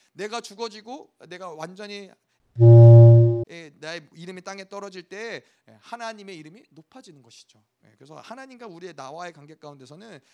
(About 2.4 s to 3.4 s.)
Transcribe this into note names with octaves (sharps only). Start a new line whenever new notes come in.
A#2